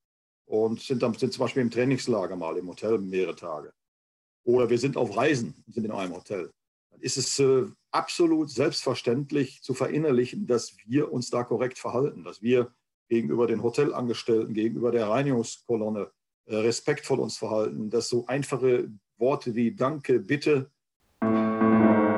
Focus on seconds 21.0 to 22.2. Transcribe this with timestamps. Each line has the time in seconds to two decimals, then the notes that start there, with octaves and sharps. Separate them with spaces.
21.22 A2
21.61 A2
21.72 A2
21.80 G#2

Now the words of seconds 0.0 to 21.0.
und sind dann sind zum Beispiel im Trainingslager mal im Hotel mehrere Tage. Oder wir sind auf Reisen und sind in einem Hotel. Dann ist es äh, absolut selbstverständlich zu verinnerlichen, dass wir uns da korrekt verhalten, dass wir gegenüber den Hotelangestellten, gegenüber der Reinigungskolonne äh, respektvoll uns verhalten, dass so einfache Worte wie Danke, Bitte,